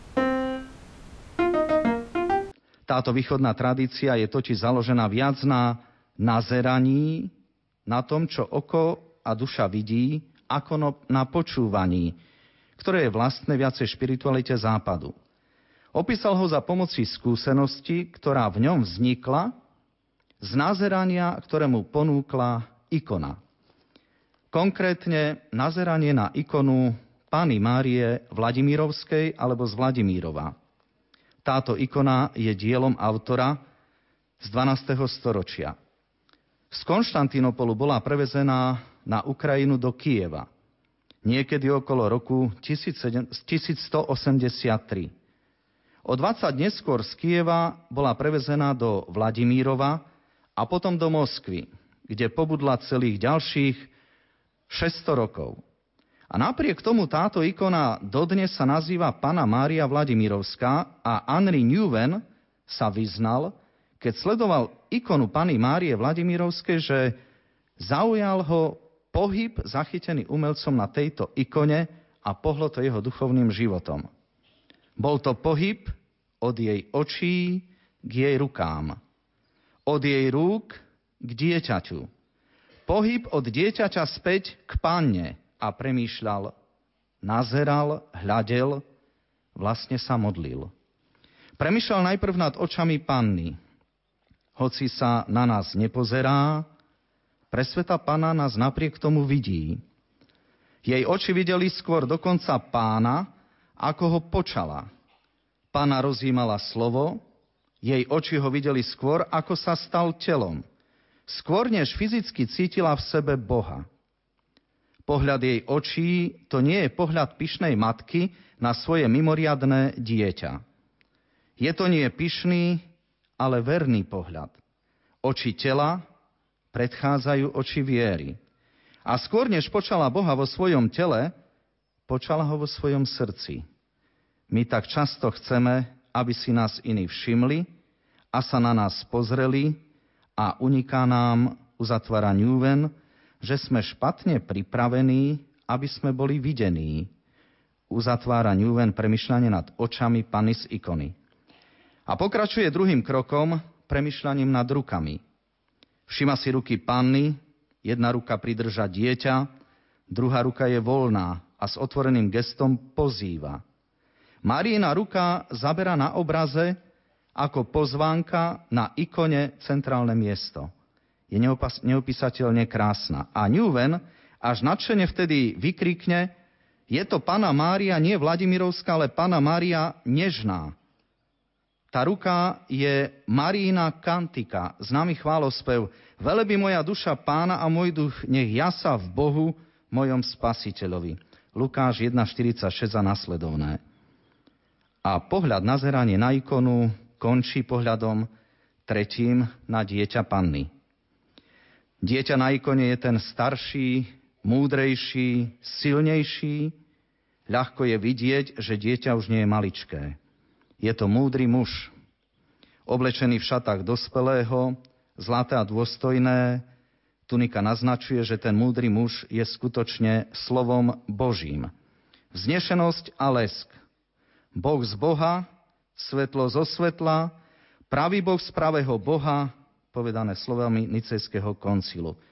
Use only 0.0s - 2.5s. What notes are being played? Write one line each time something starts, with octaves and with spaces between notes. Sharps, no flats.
C4
F4
D#4
D#4
A#3
F4
G4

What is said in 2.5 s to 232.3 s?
Táto východná tradícia je totiž založená viac na nazeraní, na tom, čo oko a duša vidí, ako no, na počúvaní, ktoré je vlastné viacej špiritualite západu. Opísal ho za pomoci skúsenosti, ktorá v ňom vznikla z nazerania, ktoré mu ponúkla ikona. Konkrétne nazeranie na ikonu Pany Márie Vladimírovskej alebo z Vladimírova. Táto ikona je dielom autora z 12. storočia. Z Konštantinopolu bola prevezená na Ukrajinu do Kieva. Niekedy okolo roku 1183. O 20 neskôr z Kieva bola prevezená do Vladimírova a potom do Moskvy, kde pobudla celých ďalších 600 rokov. A napriek tomu táto ikona dodnes sa nazýva Pana Mária Vladimirovská a Henry Newven sa vyznal, keď sledoval ikonu Pany Márie Vladimirovskej, že zaujal ho pohyb zachytený umelcom na tejto ikone a pohlo to jeho duchovným životom. Bol to pohyb od jej očí k jej rukám, od jej rúk k dieťaťu, pohyb od dieťaťa späť k panne, a premýšľal, nazeral, hľadel, vlastne sa modlil. Premýšľal najprv nad očami panny. Hoci sa na nás nepozerá, presveta pana nás napriek tomu vidí. Jej oči videli skôr dokonca pána, ako ho počala. Pána rozjímala slovo, jej oči ho videli skôr, ako sa stal telom. Skôr než fyzicky cítila v sebe Boha. Pohľad jej očí to nie je pohľad pyšnej matky na svoje mimoriadné dieťa. Je to nie pyšný, ale verný pohľad. Oči tela predchádzajú oči viery. A skôr než počala Boha vo svojom tele, počala ho vo svojom srdci. My tak často chceme, aby si nás iní všimli a sa na nás pozreli a uniká nám, uzatvára Newven, že sme špatne pripravení, aby sme boli videní. Uzatvára Newven premyšľanie nad očami Pany z ikony. A pokračuje druhým krokom, premyšľaním nad rukami. Všima si ruky panny, jedna ruka pridrža dieťa, druhá ruka je voľná a s otvoreným gestom pozýva. Marína ruka zabera na obraze ako pozvánka na ikone centrálne miesto– je neopísateľne krásna. A Newven až nadšene vtedy vykrikne, je to Pana Mária nie Vladimirovská, ale Pana Mária nežná. Tá ruka je Marína Kantika, známy chválospev. Veleby moja duša pána a môj duch nech jasa v Bohu, mojom spasiteľovi. Lukáš 1.46 a nasledovné. A pohľad na zeranie na ikonu končí pohľadom tretím na dieťa panny. Dieťa na ikone je ten starší, múdrejší, silnejší. Ľahko je vidieť, že dieťa už nie je maličké. Je to múdry muž, oblečený v šatách dospelého, zlaté a dôstojné, Tunika naznačuje, že ten múdry muž je skutočne slovom Božím. Vznešenosť a lesk. Boh z Boha, svetlo zo svetla, pravý Boh z pravého Boha, povedané slovami Nicejského koncilu,